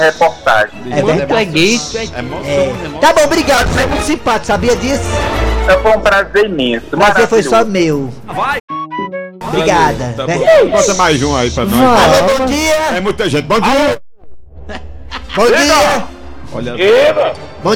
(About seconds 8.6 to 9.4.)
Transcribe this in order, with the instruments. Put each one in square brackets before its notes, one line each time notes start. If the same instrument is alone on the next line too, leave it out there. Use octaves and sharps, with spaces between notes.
[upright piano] D#3 [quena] C#6
[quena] B5
[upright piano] F#3
[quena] C#5